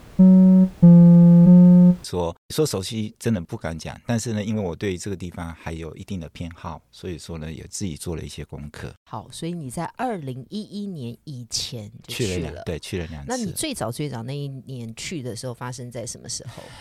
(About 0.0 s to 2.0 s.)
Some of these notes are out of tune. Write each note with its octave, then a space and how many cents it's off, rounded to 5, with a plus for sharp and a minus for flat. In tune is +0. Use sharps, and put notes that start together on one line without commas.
F#3 +15
F3 -25
F3 +35